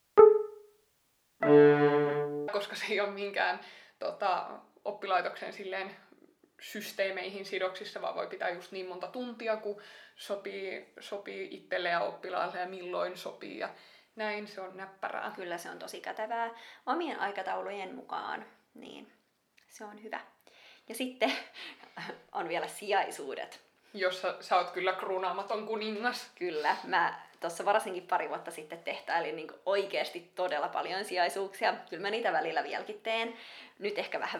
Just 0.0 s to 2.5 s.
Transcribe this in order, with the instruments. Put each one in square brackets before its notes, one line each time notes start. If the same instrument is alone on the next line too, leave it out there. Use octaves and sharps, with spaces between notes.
[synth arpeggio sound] G#4 A4
[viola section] D3 [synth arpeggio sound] E5